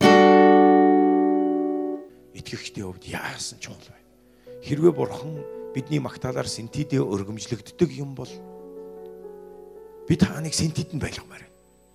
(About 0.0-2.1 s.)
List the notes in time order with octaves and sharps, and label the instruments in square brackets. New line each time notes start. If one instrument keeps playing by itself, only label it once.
[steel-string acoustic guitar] G3 D4 F#4 A4